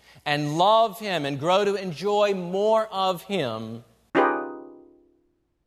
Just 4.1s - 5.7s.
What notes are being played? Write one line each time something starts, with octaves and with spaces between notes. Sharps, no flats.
C#4 D#4 F4 G4 G#4 B4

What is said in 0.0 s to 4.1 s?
and love him and grow to enjoy more of him,